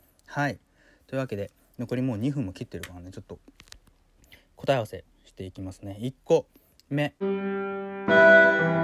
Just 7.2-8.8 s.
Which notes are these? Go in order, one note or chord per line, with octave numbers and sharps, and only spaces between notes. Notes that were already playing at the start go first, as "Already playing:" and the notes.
Already playing: G3
G3 E4 B4 E5
E3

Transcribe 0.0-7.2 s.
はい。というわけで残りもう2分も切ってるからね。ちょっと答え合わせしていきますね。1個 目。